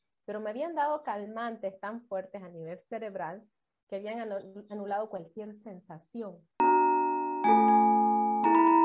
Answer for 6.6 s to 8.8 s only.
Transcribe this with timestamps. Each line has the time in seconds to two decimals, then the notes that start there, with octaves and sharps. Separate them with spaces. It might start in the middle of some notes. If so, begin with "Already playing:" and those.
Already playing: B3 D4 F#4 A#5
7.44 A3 C#4 F4 A4 G#5
7.68 G#5
8.43 B3 E4 G#4 A#5
8.55 B5
8.67 A#5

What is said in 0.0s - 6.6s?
Pero me habían dado calmantes tan fuertes a nivel cerebral que habían anulado cualquier sensación.